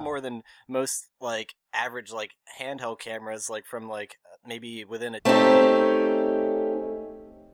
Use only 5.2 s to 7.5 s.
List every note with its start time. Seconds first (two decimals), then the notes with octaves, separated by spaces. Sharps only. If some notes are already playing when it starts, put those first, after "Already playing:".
5.25 A3 C4 C#4 D#4 G4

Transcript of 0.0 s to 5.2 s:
more than most like average like handheld cameras, like from like uh, maybe within a